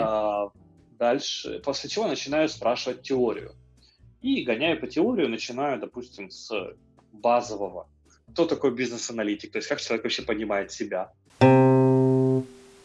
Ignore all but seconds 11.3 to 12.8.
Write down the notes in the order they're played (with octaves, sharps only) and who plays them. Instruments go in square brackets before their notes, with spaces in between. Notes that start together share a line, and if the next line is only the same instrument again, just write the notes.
[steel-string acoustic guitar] C3